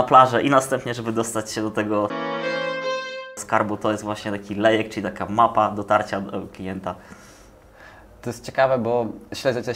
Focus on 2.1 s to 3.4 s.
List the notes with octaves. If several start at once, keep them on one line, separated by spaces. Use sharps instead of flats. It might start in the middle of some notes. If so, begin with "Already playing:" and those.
Already playing: E3 A#3 C#4
C5
C5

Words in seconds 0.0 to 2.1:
plażę i następnie, żeby dostać się do tego